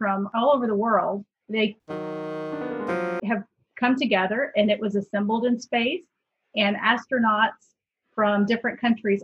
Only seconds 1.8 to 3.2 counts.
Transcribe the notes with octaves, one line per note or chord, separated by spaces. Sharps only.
D#3 F#3
D4
B3
A#3
G#3
F3 F#3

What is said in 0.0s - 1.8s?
from all over the world. They